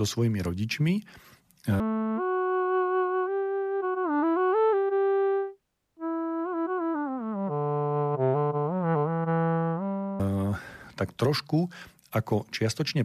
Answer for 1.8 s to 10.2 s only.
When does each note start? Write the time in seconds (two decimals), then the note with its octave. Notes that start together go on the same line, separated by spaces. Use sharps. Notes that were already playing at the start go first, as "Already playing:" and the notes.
Already playing: A3
2.19 F#4
3.28 G4
3.82 F#4
3.96 F#4
4.09 D4
4.23 E4
4.37 F#4
4.55 A4
4.73 G4
4.91 G4
5.99 E4
6.47 F#4
6.54 E4
6.67 F#4
6.81 E4
6.95 D4
7.08 C4
7.22 A3
7.36 G3
7.49 D3
8.17 C3
8.35 D3
8.53 D3
8.71 F#3
8.84 E3
8.96 D3
9.08 E3
9.26 E3
9.80 G3